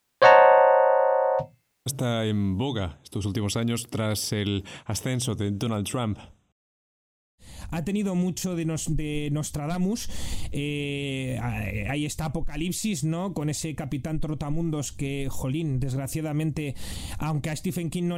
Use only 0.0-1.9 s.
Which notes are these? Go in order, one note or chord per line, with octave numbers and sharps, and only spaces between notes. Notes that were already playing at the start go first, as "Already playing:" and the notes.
C5 C#5 D#5 F#5 A5 A#5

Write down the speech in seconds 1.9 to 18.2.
está en boga estos últimos años tras el ascenso de Donald Trump ha tenido mucho de, de Nostradamus. Eh, ahí está Apocalipsis, ¿no? Con ese capitán Trotamundos que, jolín, desgraciadamente, aunque a Stephen King no